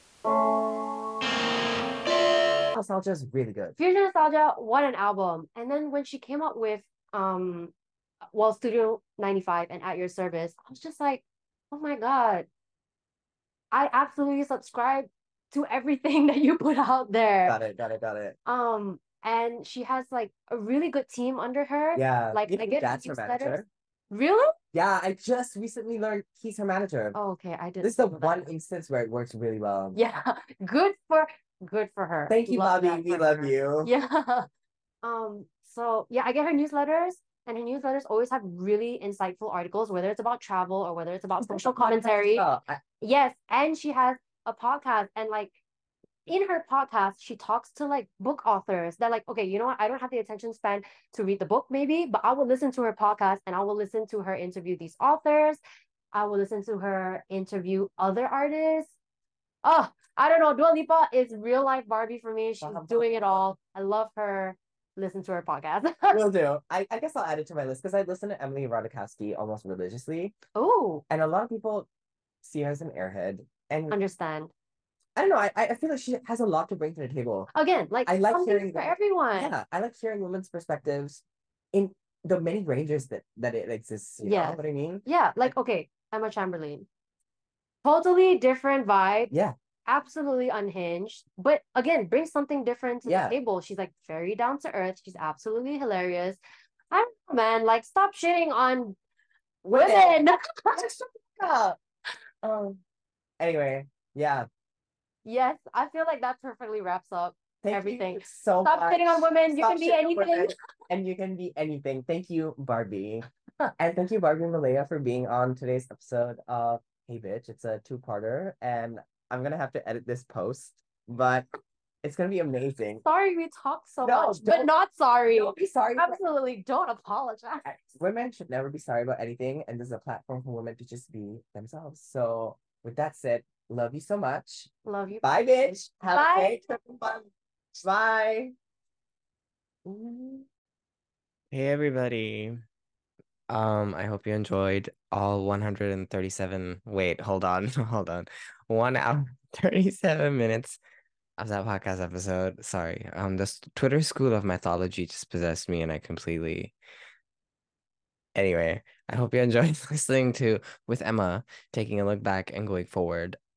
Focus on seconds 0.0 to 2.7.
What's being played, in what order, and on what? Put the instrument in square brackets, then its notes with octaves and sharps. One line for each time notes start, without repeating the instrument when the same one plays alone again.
[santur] A3 C#4 C6
[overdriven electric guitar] A#3 C4
[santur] F4 [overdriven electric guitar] D5 E5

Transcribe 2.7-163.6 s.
Nostalgia is really good. Future Nostalgia, what an album. And then when she came up with um well Studio 95 and At Your Service, I was just like, oh my God. I absolutely subscribe to everything that you put out there. Got it, got it, got it. Um, and she has like a really good team under her. Yeah. Like, I get that's her manager. Really? Yeah, I just recently learned he's her manager. Oh, okay, I didn't This is the that. one instance where it works really well. Yeah, good for good for her. Thank you, Love Bobby. We love her. you. Yeah. Um, so yeah, I get her newsletters, and her newsletters always have really insightful articles, whether it's about travel or whether it's about social commentary. I- Yes, and she has a podcast, and like in her podcast, she talks to like book authors that like, okay, you know what? I don't have the attention span to read the book, maybe, but I will listen to her podcast and I will listen to her interview these authors. I will listen to her interview other artists. Oh, I don't know. Dua Lipa is real life Barbie for me. She's doing it all. I love her. Listen to her podcast. Will do. I, I guess I'll add it to my list because I listen to Emily Ratajkowski almost religiously, oh, and a lot of people see her as an airhead. And understand. I don't know, I, I feel like she has a lot to bring to the table. Again, like I like hearing for everyone. Yeah, I like hearing women's perspectives in the many ranges that that it exists. You Yeah. know what I mean? Yeah, like okay, Emma Chamberlain. Totally different vibe. Yeah. Absolutely unhinged. But again, brings something different to Yeah. the table. She's like very down to earth. She's absolutely hilarious. I don't know, man. Like, stop shitting on women. Um. Anyway, yeah. yes, I feel like that perfectly wraps up. Thank Everything. you so Stop much. shitting on women. You can be anything. and you can be anything. Thank you, Barbie. And thank you, Barbie and Malaya, for being on today's episode of Hey Bitch. It's a two-parter, and I'm gonna have to edit this post, but it's gonna be amazing. Sorry, we talked so No, much, but don't- sorry. Don't be sorry. for- Absolutely, don't apologize. Women should never be sorry about anything, and this is a platform for women to just be themselves. So, with that said, love you so much. Love you. Bye, bitch. Have Bye. a great trip and fun. Bye. Ooh. Hey everybody. Um, I hope you enjoyed all 137. Wait, hold on, hold on. One hour, 37 minutes of that podcast episode. Sorry. Um, this Twitter school of mythology just possessed me and I completely Anyway, I hope you enjoyed listening to with Emma taking a look back and going forward.